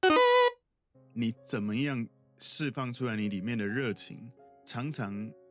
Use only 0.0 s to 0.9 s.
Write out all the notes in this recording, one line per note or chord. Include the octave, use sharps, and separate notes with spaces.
F#4
D#4
B4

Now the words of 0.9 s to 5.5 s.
你怎么样释放出来你里面的热情？常常